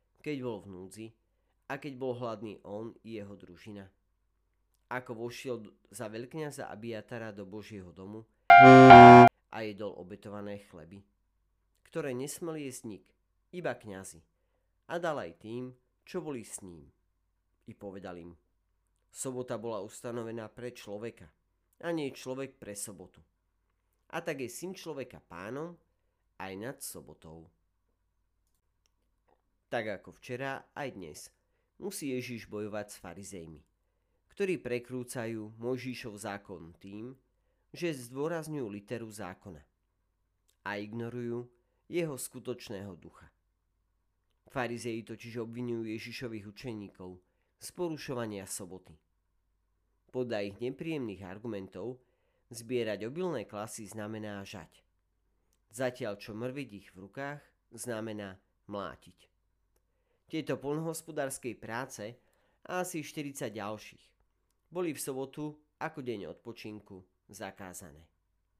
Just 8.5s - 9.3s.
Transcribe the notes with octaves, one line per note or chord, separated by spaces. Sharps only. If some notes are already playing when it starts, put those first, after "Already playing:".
Already playing: F5 G5
C3
B2 F5 G5